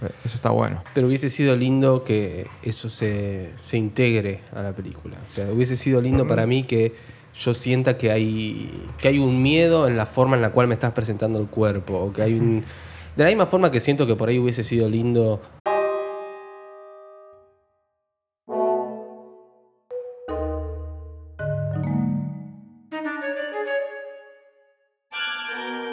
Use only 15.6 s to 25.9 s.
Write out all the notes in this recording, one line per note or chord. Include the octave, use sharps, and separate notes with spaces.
G4 D#5 G#5 C6
B2 A3
B4
D#2 D#4 A4 A#4 D#5 C6
G#2 D3 D#5 F#6
D3 F#3 D#4
G#3 A#3
D#4
D4
C#5
D5
G#4
C#5
A5 D6 F6 F#6 G#6
B2 A#4 G6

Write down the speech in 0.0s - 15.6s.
Eso está bueno. Pero hubiese sido lindo que eso se, se integre a la película. O sea, hubiese sido lindo para mí que yo sienta que hay, que hay un miedo en la forma en la cual me estás presentando el cuerpo. O que hay un. De la misma forma que siento que por ahí hubiese sido lindo